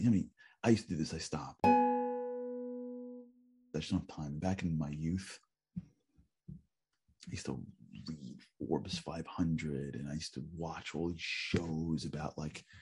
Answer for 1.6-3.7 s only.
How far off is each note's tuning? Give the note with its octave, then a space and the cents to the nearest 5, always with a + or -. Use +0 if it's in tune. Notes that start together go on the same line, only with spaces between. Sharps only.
B3 +0 G#5 +15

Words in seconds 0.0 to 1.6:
I mean, I used to do this. I stopped.